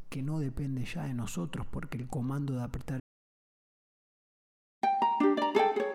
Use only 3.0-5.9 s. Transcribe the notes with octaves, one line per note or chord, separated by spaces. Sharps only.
G5
A#5
D4 G4
D5 A#5
G#4 A4 D5 G5
G#4 C#5